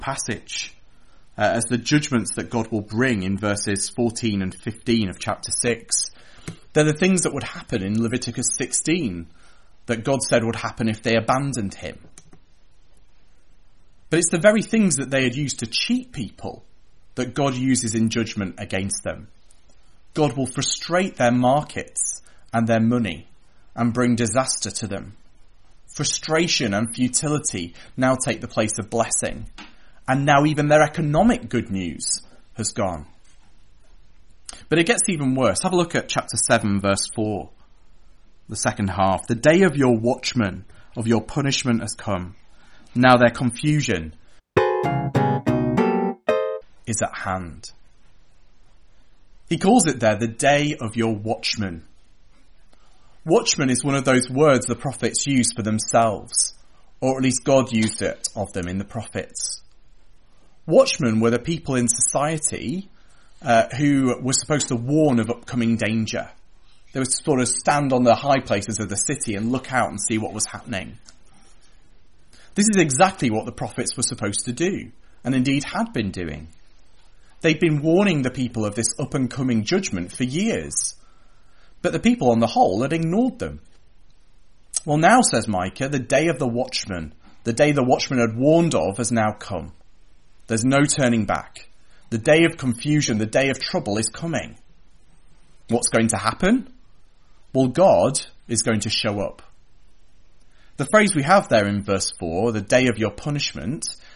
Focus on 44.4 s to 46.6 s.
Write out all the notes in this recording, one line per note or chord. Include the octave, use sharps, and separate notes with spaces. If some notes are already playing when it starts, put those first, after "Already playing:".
F#4 G#4 A4 B4 C5
C2 C#3 E3 F5
A#2 C#3 G3 G#3 B3 G#4
C#2 B2 D#4
F#3 G3 A#3 B3 G4 A4
A4 C5 D#5